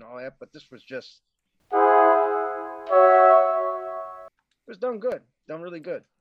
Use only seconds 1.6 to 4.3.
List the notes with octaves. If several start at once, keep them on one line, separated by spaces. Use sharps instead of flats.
E4 G#4 C5 F#5
F#4 C#5 E5